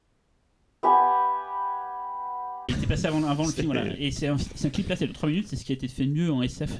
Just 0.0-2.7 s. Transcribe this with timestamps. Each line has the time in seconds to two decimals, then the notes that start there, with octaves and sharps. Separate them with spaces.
0.83 B3 G4 G#5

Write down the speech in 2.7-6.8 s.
il était passé avant, avant le film. Voilà. Et c'est un, clip là, c'est de 3 minutes, c'est ce qui a été fait mieux en SF